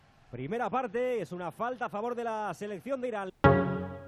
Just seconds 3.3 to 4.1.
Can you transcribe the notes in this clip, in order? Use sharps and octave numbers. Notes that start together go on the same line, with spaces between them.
F#2 C#3 C#4